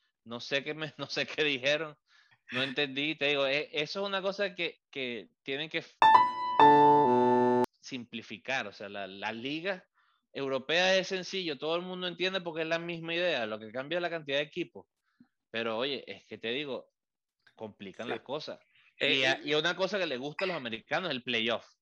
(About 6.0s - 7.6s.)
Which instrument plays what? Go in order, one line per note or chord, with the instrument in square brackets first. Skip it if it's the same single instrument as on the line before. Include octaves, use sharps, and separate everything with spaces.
[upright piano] A5
B5
[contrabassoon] D3 [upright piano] A5
[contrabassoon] B2